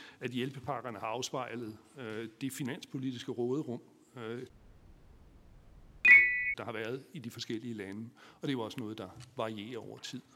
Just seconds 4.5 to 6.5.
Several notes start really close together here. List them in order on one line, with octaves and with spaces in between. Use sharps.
D#7 B6 C#7